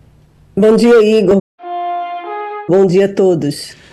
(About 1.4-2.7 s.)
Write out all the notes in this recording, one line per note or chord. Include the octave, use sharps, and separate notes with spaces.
F4
G#4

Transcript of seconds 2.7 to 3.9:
Bom dia a todos.